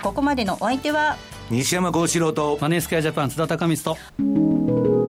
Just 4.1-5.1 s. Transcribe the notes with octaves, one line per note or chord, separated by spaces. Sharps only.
G#3 C#4
E3 D#4
B3 D#4
B2 B4
A#4
A#3 D#4 G#4
F#4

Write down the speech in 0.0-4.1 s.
ここまでのお相手は西山幸四郎と。マネースクエアジャパン津田隆光と。